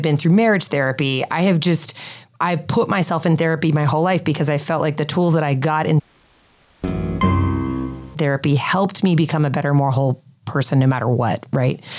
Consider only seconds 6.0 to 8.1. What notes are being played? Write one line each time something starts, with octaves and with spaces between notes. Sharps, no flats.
A1 F#2
C2 F#2 C6